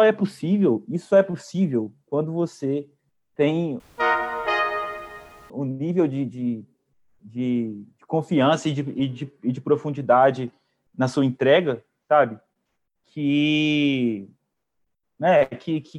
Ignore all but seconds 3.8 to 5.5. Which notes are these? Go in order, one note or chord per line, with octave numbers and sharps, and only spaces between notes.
A#3 F4 A#4 D#5 F#5
F4 G#4 D#5